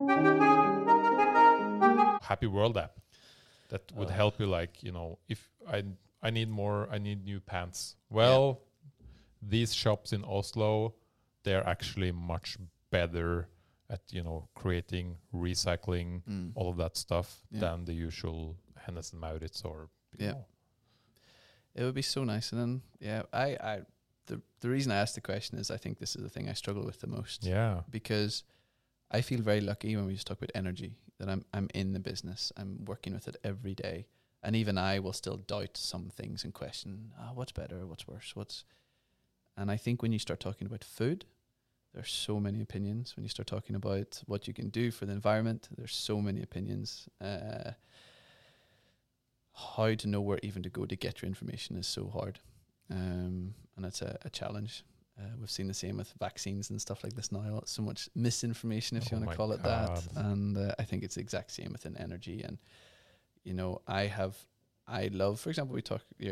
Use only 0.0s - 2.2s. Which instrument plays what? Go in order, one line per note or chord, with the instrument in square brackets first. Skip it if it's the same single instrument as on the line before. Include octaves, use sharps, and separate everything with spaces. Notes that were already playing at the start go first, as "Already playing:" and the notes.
Already playing: [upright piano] C#4
[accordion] G4 G5
[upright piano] D#3
[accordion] G4 G5
[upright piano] C#4 [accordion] G#4 G#5
[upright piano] G3
[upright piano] D#4 [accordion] A#4 A#5
[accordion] A#4 A#5
[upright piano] C4
[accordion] G#4 G#5
[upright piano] D#4 [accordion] A#4 A#5
[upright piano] G#3
[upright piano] A#3 [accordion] G4 G5
[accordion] G#4 G#5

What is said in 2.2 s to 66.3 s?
happy world app that would Oh. help you like you know if I I need more I need new pants. Well, these shops in Oslo they're actually much better at you know creating recycling Mm. all of that stuff Yeah. than the usual Hennes and Mauritz or Yeah. know. It would be so nice. And then, yeah, I, I, the the reason I asked the question is I think this is the thing I struggle with the most. yeah because I feel very lucky when we just talk about energy that I'm I'm in the business. I'm working with it every day, and even I will still doubt some things and question, oh, what's better, what's worse, what's. And I think when you start talking about food, there's so many opinions. When you start talking about what you can do for the environment, there's so many opinions. Uh, how to know where even to go to get your information is so hard, um, and it's a, a challenge. Uh, we've seen the same with vaccines and stuff like this now. So much misinformation, if you Oh want to call it that. And uh, I think it's the exact same within energy. And you know, I have, I love, for example, we talk, yeah,